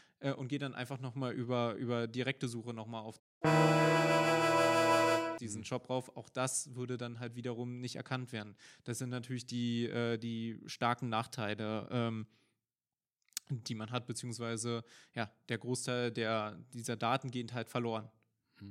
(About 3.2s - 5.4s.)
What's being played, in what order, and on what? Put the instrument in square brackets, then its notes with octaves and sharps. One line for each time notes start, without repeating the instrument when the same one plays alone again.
[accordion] A#2 B4 [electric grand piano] D#3 [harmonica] E4